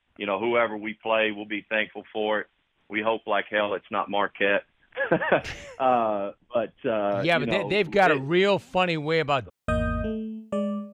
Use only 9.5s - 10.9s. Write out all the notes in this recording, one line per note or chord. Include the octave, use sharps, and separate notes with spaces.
G#1 E2 A#3 D#5 D#6 G6
A3
G#3 D5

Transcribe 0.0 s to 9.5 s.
you know, whoever we play, we'll be thankful for it. we hope like hell it's not Marquette. uh, but uh, yeah, but know, they, have got it, a real funny way about